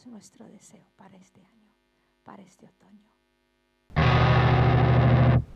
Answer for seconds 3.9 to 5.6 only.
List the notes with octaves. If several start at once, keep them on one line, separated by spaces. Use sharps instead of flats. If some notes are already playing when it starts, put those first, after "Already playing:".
D#2 B2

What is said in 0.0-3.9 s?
es nuestro deseo para este año, para este otoño.